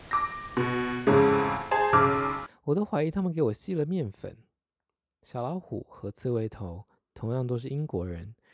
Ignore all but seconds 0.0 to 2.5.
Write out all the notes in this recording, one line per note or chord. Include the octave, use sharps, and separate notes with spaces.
D6 A#6
B2
A1 F2 G#2 C#3
G#4 C5 A5
B1 C#3 D6 F6